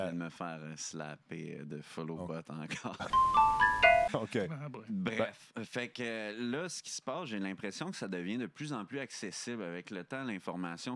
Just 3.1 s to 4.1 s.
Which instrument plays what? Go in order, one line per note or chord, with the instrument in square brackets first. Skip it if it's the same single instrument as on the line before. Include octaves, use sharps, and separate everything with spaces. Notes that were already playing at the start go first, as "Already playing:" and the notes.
[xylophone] C6
A5 D6
B5 G#6 A6
E5 F5 F#6 C7 D#7 F7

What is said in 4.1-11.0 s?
OK. Ah. Bref, fait que euh, là, ce qui se passe, j'ai l'impression que ça devient de plus en plus accessible avec le temps, l'information